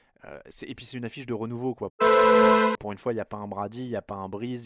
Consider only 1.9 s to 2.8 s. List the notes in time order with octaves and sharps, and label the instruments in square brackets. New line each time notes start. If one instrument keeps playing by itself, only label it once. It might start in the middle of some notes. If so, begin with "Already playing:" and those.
[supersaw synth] A3 B4 C5 [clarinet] A4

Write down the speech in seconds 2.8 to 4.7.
Pour une fois, il n'y a pas un Brady, il n'y a pas un Breeze,